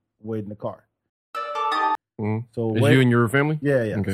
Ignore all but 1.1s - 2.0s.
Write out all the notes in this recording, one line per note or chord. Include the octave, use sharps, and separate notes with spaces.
D5 E6
A4 F5 D6
D#4 G4 A5 D#6